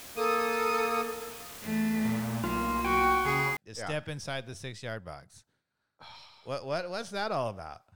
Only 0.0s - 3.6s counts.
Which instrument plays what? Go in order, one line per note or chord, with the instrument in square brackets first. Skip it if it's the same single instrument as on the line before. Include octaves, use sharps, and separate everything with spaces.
[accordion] A#3 D#6 [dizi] A4
[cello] E2 A3
[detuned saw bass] A#2
[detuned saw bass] B1 [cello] A#3 [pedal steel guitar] F4
[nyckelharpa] F#4 [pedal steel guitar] G5
[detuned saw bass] C#3 [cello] G#4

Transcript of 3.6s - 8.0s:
step inside the six yard box? What what what's that all about?